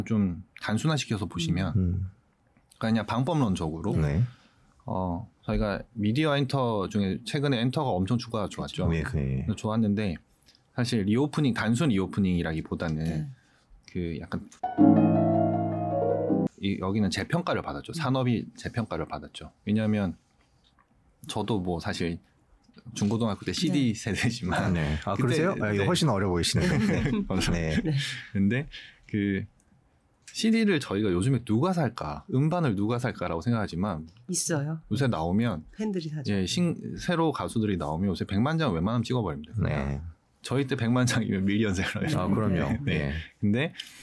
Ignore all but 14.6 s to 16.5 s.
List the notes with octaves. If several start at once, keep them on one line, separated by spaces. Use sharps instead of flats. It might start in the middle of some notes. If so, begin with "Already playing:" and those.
F#5
G#2 E3 A3 C#4 F5
D#5
E5
F5
F5
D#5
C#5
A#4
B4
E3 G3 C4